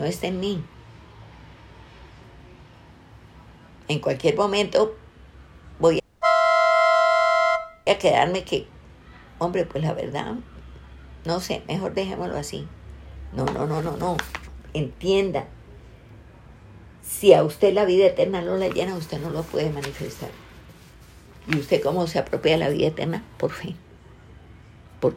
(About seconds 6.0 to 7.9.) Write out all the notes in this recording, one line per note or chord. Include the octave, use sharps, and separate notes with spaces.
E5 F5 C6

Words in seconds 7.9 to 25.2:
a quedarme que, hombre, pues la verdad, no sé, mejor dejémoslo así. No, no, no, no, no. Entienda. Si a usted la vida eterna no la llena, usted no lo puede manifestar. ¿Y usted cómo se apropia la vida eterna? Por fe, por